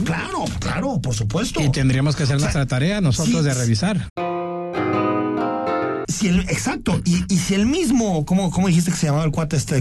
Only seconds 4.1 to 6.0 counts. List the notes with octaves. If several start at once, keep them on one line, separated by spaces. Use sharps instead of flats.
F3 B4
G#2 B2 G#4 G5
G#3 B3
A#3 C4
D#4 F4 A4
C3